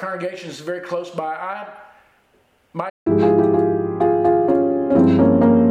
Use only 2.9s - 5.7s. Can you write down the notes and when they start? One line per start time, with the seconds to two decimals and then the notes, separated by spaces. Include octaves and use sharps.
3.06 G#2 F3 G#3 E4 G4
3.22 F4 G#4
3.38 E4 G4
3.54 F4 G#4
4.00 F4 G#4
4.24 F4 G#4
4.48 C#4 F4
4.90 C#4
4.94 G2 F3 G#3 C4 E4
5.19 A#3 C#4
5.41 A#3 C#4